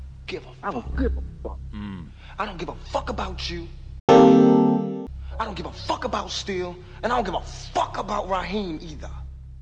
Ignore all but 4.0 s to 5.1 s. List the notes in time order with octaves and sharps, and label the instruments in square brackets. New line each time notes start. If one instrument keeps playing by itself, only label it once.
[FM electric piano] D#3 G3 A#3 C4 G4 A4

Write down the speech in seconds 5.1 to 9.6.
I don't give a fuck about Steel, and I don't give a fuck about Raheem either.